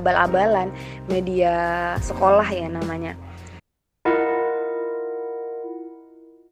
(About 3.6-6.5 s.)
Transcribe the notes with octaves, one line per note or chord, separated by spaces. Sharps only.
E4 F4 A#4 D#5 F#5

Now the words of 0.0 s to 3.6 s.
abal-abalan media sekolah ya namanya.